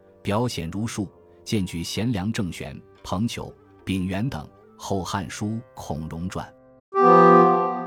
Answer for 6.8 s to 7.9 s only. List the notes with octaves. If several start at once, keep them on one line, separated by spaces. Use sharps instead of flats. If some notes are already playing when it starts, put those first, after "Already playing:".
F3 B3 G4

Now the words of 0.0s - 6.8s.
表显儒术，荐举贤良郑玄、彭求、秉元等。《后汉书·孔融传》。